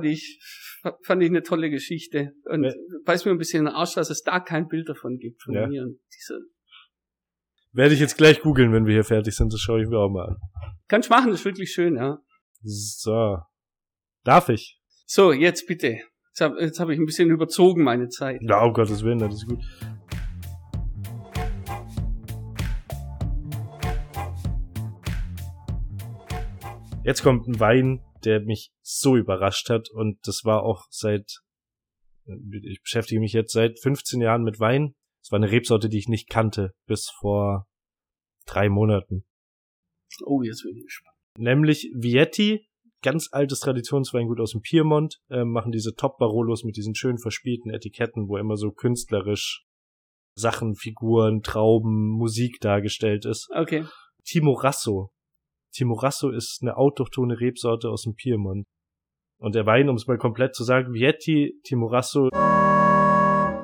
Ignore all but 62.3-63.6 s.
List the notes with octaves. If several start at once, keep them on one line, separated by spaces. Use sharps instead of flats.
D#2 G3 C#5